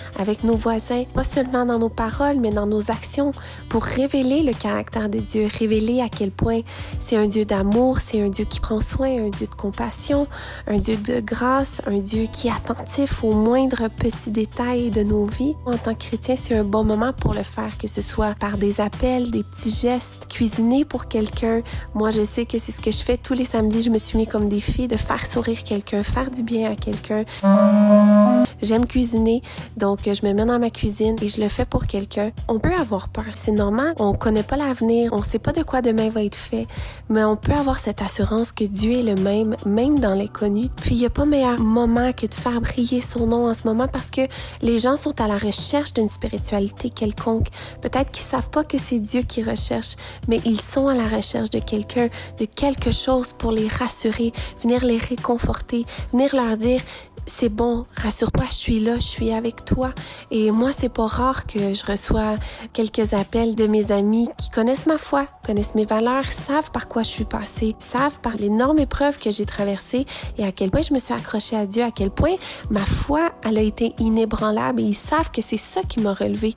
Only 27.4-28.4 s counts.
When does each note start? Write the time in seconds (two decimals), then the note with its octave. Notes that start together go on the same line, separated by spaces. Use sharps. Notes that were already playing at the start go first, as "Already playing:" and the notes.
27.43 G3
27.55 G#3
27.90 G#3
28.25 B3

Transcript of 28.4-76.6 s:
J'aime cuisiner, donc je me mets dans ma cuisine et je le fais pour quelqu'un. On peut avoir peur, c'est normal. On connaît pas l'avenir, on sait pas de quoi demain va être fait, mais on peut avoir cette assurance que Dieu est le même, même dans l'inconnu. Puis il y a pas meilleur moment que de faire briller son nom en ce moment parce que les gens sont à la recherche d'une spiritualité quelconque. Peut-être qu'ils savent pas que c'est Dieu qui recherche, mais ils sont à la recherche de quelqu'un, de quelque chose pour les rassurer, venir les réconforter, venir leur dire c'est bon, rassure-toi, je suis là, je suis avec toi. Et moi, c'est pas rare que je reçois quelques appels de mes amis qui connaissent ma foi, connaissent mes valeurs, savent par quoi je suis passée, savent par l'énorme épreuve que j'ai traversée et à quel point je me suis accrochée à Dieu, à quel point ma foi, elle a été inébranlable et ils savent que c'est ça qui m'a relevé.